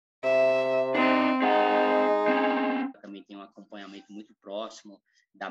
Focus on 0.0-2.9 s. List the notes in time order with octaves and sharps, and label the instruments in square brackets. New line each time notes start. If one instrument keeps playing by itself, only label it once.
[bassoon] C3 [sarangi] E5
[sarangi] C4 [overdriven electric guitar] D4 D#4
[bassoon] G#3 [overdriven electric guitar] C4 F#5 [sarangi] D#4
[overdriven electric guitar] C4 C#4